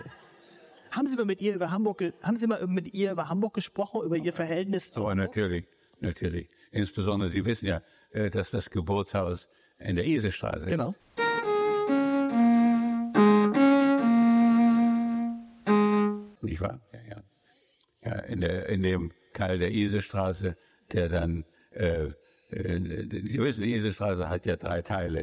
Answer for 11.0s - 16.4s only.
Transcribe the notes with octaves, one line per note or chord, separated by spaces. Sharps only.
A#4
G#4
C#4
A#3
G#3
C#4
A#3
G#3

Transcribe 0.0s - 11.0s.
Haben Sie mal mit ihr über Hamburg, haben Sie mal mit ihr über Hamburg gesprochen, über Ihr Verhältnis zu Hamburg? natürlich, natürlich. Insbesondere, Sie wissen ja, äh, dass das Geburtshaus in der Isestraße, genau.